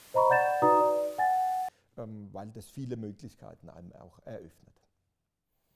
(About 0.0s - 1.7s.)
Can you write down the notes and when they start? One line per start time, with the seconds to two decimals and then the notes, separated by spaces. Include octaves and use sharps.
0.14 C5 D#5 A#5 B5 C#6
0.29 D5 F#5 G6 A6 E7
0.62 D#4 F#4 B4 D5 A#5 D#6
0.81 D5
1.18 F#5 G#5 A6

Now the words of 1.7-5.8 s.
ähm, weil das viele Möglichkeiten einem auch eröffnet.